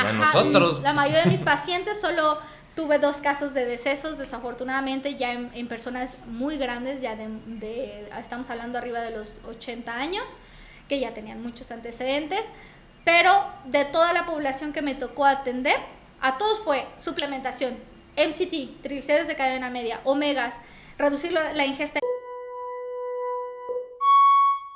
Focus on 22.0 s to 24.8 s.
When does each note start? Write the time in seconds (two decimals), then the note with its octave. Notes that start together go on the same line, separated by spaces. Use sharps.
22.02 B4
24.01 C#6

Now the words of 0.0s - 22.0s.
a Ajá, nosotros. La mayoría de mis pacientes solo tuve dos casos de decesos, desafortunadamente, ya en, en personas muy grandes, ya de, de- estamos hablando arriba de los 80 años, que ya tenían muchos antecedentes, pero de toda la población que me tocó atender, a todos fue suplementación, MCT, triglicéridos de cadena media, omegas, reducir la, ingesta